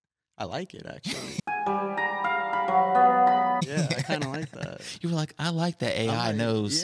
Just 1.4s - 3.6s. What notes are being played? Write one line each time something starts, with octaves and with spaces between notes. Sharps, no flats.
G#5
G3
A#5
F5
B5
F#3
B3
B5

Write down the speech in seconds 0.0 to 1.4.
I like it actually.